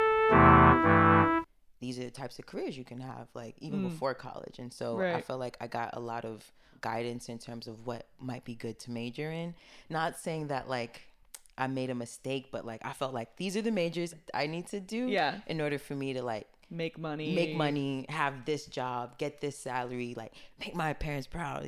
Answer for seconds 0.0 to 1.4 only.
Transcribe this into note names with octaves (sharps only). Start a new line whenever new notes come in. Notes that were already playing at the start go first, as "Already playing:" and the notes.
Already playing: A4
E2 C3 E3 A3 E4
G2 E3 A3